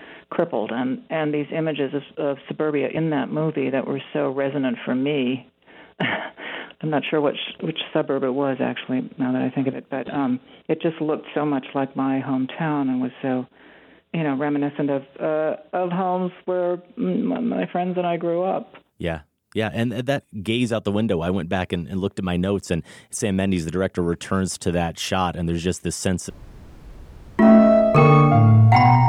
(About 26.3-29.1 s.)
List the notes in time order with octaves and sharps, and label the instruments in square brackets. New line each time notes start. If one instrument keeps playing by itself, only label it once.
[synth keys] A3 D#5 [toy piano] C#4 F4 [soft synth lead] E5
[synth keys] D3 A#3 [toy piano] A4 A#4 G5 [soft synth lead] C#6
[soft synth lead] A2 [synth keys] F5
[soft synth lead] B2 [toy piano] F#5 G5 B5 [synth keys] A#5